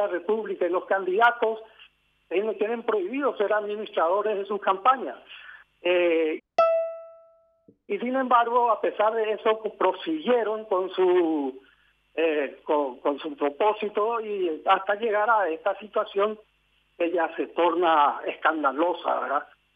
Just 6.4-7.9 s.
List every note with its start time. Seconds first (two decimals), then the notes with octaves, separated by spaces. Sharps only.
6.58 E5